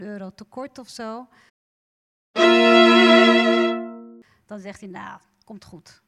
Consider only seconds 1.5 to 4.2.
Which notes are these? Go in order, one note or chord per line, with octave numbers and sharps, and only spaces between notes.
A#3 F4 A#4 E5